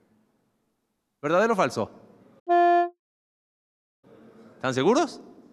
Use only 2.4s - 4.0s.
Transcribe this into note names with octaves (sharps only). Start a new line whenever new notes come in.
F4